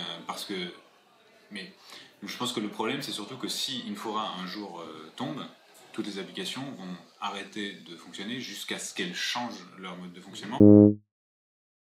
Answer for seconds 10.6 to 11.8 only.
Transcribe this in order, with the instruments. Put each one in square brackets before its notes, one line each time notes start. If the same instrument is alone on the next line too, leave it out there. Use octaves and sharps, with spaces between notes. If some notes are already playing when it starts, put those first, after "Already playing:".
Already playing: [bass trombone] G#2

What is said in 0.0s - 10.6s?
parce que. Mais je pense que le problème, c'est surtout que si Infora un jour tombe, toutes les applications vont arrêter de fonctionner jusqu'à ce qu'elles changent leur mode de fonctionnement